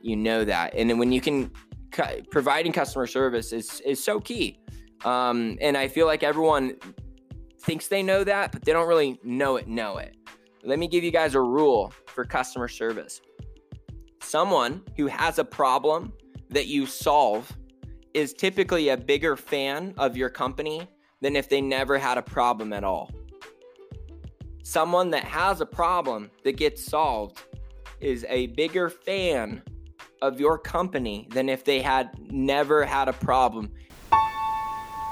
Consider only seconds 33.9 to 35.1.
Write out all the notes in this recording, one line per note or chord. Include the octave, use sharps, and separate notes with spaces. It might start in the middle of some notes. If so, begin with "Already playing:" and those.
A5 C#6